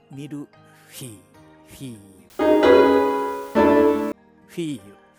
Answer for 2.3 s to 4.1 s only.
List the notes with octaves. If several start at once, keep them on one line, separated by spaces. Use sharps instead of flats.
D#4 G#4
C#4 G#4 B4
A3 D4 E4 A4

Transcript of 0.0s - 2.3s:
ミルフィー、フィーユ、